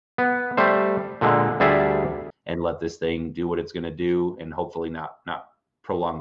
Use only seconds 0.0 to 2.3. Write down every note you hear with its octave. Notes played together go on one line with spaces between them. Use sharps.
B3
G3 A3 C5
A#2 D3 G#3
D2 G3 G#4 D5 E5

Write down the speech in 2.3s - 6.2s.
and let this thing do what it's going to do, and hopefully not not prolong